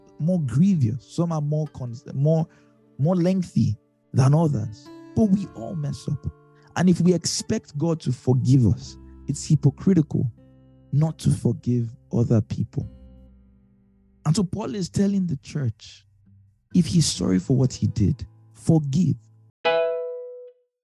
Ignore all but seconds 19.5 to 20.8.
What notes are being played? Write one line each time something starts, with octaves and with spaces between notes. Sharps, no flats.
B4 E5 G#5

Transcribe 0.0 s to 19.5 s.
more grievous. Some are more more more lengthy than others. But we all mess up. And if we expect God to forgive us, it's hypocritical not to forgive other people. And so Paul is telling the church if he's sorry for what he did, forgive,